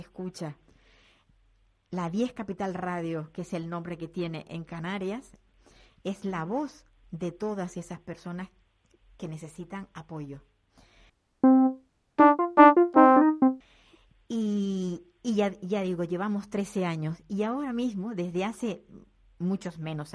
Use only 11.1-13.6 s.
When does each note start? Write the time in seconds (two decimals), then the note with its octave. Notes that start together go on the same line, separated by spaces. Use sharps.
11.44 C4
12.19 D4 D#4
12.39 F4
12.58 D4 D#4
12.77 F4
12.96 C4 D#4
13.16 D4
13.21 D#4
13.42 C4